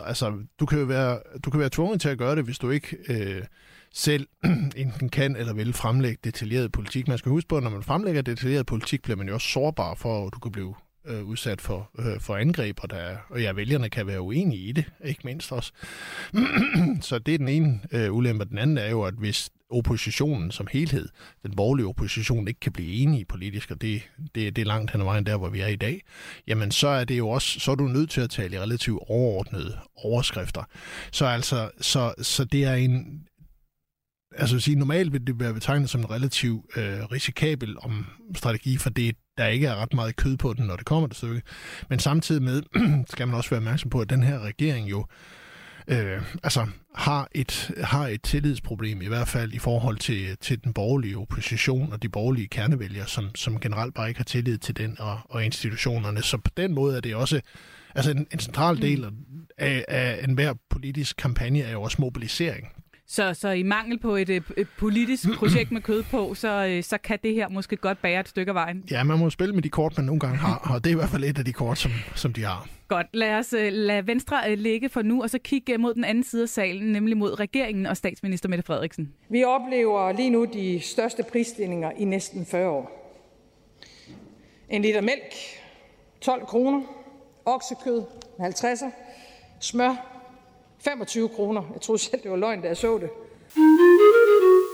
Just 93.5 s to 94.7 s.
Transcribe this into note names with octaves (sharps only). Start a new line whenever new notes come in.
D#4
F4
G#4
A#4
G#4
F#4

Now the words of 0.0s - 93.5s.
Altså, du kan jo være, du kan være tvunget til at gøre det, hvis du ikke øh, selv enten kan eller vil fremlægge detaljeret politik. Man skal huske på, at når man fremlægger detaljeret politik, bliver man jo også sårbar for, at du kan blive øh, udsat for, øh, for angreb, og, der, og ja, vælgerne kan være uenige i det, ikke mindst også. så det er den ene øh, ulempe. Den anden er jo, at hvis oppositionen som helhed, den borgerlige opposition, ikke kan blive enige politisk, og det, det, det er langt hen ad vejen der, hvor vi er i dag, jamen så er det jo også, så er du nødt til at tale i relativt overordnede overskrifter. Så altså, så, så det er en, altså sige, normalt vil det være betegnet som en relativt øh, risikabel om strategi, for det der ikke er ret meget kød på den, når det kommer til stykke. Men samtidig med skal man også være opmærksom på, at den her regering jo øh, altså har et, har et tillidsproblem, i hvert fald i forhold til, til den borgerlige opposition og de borgerlige kernevælgere, som, som generelt bare ikke har tillid til den og, og institutionerne. Så på den måde er det også altså en, en central del af, af enhver politisk kampagne er jo også mobilisering. Så, så i mangel på et, et politisk projekt med kød på, så, øh, så kan det her måske godt bære et stykke af vejen. Ja, man må spille med de kort, man nogle gange har, og det er i hvert fald et af de kort, som, som de har. Godt, lad os uh, lade Venstre uh, ligge for nu, og så kigge mod den anden side af salen, nemlig mod regeringen og statsminister Mette Frederiksen. Vi oplever lige nu de største prisstigninger i næsten 40 år. En liter mælk, 12 kroner, oksekød, 50'er, smør, 25 kroner. Jeg troede selv, det var løgn, da jeg så det.